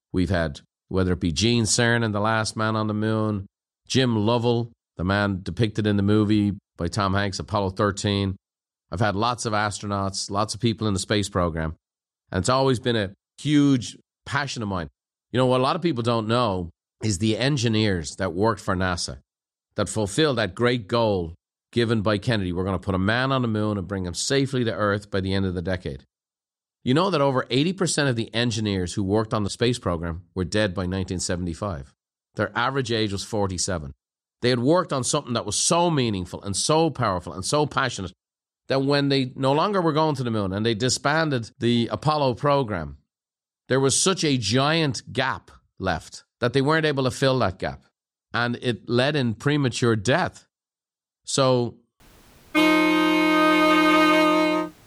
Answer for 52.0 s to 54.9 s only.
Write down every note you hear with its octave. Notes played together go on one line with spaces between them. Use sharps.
F3 D#4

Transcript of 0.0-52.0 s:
We've had, whether it be Gene Cernan, the last man on the moon, Jim Lovell, the man depicted in the movie by Tom Hanks, Apollo 13, I've had lots of astronauts, lots of people in the space program, and it's always been a huge passion of mine. You know, what a lot of people don't know is the engineers that worked for NASA that fulfilled that great goal given by Kennedy. We're going to put a man on the moon and bring him safely to Earth by the end of the decade. You know that over 80% of the engineers who worked on the space program were dead by 1975. Their average age was 47. They had worked on something that was so meaningful and so powerful and so passionate that when they no longer were going to the moon and they disbanded the Apollo program, there was such a giant gap left that they weren't able to fill that gap. And it led in premature death. So